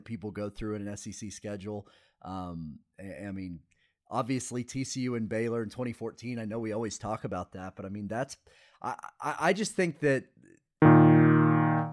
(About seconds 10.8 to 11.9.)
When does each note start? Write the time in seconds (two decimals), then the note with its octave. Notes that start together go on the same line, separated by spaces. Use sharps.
10.82 A#2 D#3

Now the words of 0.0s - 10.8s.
people go through in an SEC schedule. Um, I mean, obviously TCU and Baylor in 2014. I know we always talk about that, but I mean that's I I just think that